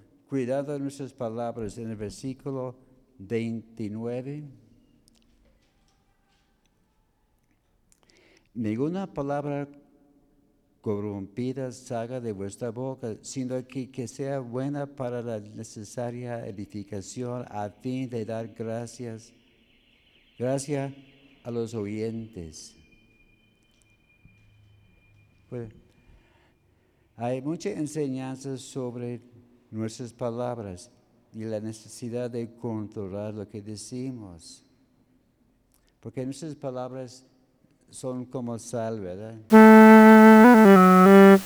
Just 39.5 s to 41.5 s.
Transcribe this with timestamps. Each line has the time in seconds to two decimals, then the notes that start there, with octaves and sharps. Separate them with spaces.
39.51 A3
40.44 B3
40.54 A3
40.65 G3
40.76 F#3
41.06 G3